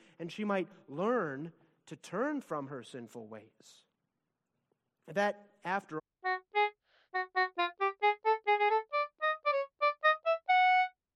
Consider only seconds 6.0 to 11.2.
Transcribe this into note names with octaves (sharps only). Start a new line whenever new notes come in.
F#4
G#4
F#4
F#4
F4
G4
G#4
A4
G#4
G#4
A4
D5
D#5
D5
C#5
D5
D#5
E5
F#5